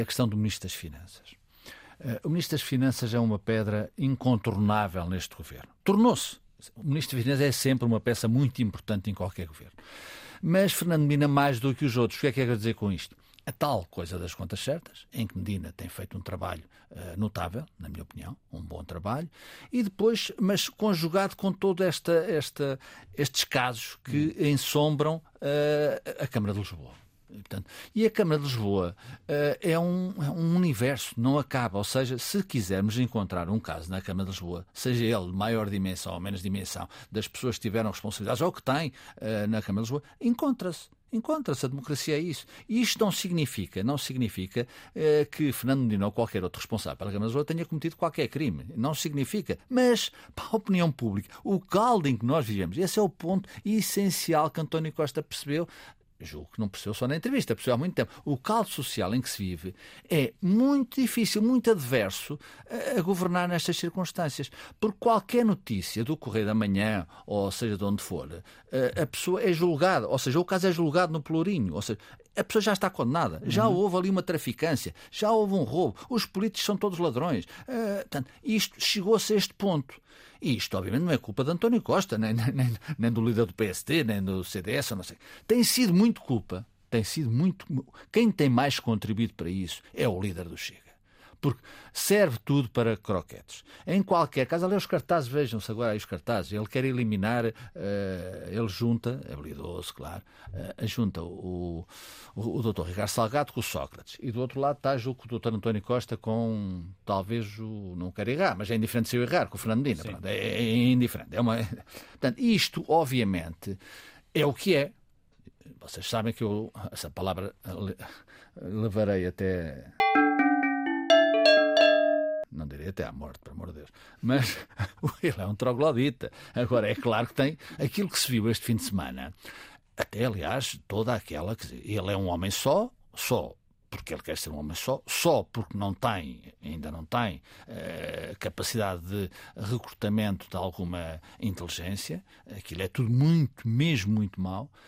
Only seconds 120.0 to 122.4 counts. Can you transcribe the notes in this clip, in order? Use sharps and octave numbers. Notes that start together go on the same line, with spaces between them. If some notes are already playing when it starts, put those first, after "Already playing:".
Already playing: A4 G5
D4
C#4
C#4
E4
D4 E5
A4
D#5
D4
E5
D4 D#5